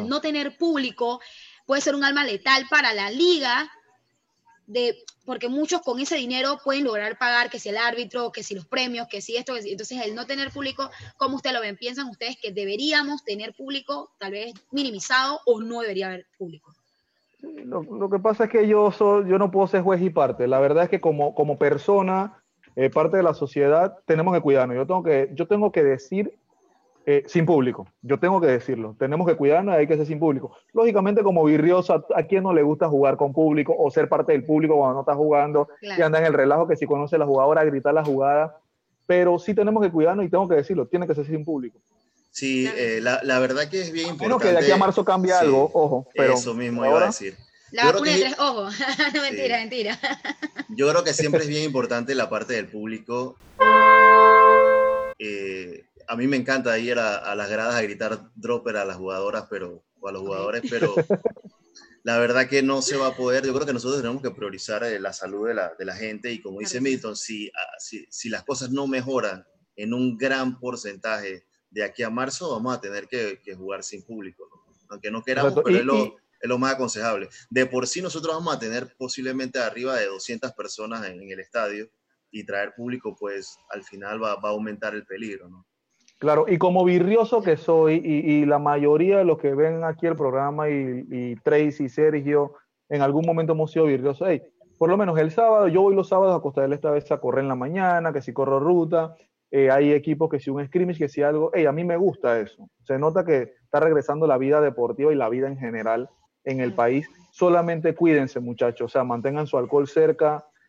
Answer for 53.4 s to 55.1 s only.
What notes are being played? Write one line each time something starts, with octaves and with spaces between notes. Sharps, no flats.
A3 C5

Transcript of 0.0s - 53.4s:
el no tener público puede ser un alma letal para la liga de, porque muchos con ese dinero pueden lograr pagar que si el árbitro, que si los premios, que si esto, que si, entonces el no tener público, ¿cómo ustedes lo ven? ¿Piensan ustedes que deberíamos tener público, tal vez minimizado, o no debería haber público? Lo, lo que pasa es que yo, soy, yo no puedo ser juez y parte. La verdad es que como, como persona, eh, parte de la sociedad, tenemos que cuidarnos. Yo tengo que, yo tengo que decir eh, sin público. Yo tengo que decirlo. Tenemos que cuidarnos y hay que ser sin público. Lógicamente, como virrioso, a, quien no le gusta jugar con público o ser parte del público cuando no está jugando y anda en el relajo que si conoce la jugadora, gritar la jugada. Pero sí tenemos que cuidarnos y tengo que decirlo. Tiene que ser sin público. Sí, eh, la, la, verdad que es bien importante. Bueno, que de aquí a marzo cambie algo, ojo. Pero eso mismo iba a decir. La vacuna de tres ojos. no, mentira, mentira. Yo creo que siempre es bien importante la parte del público.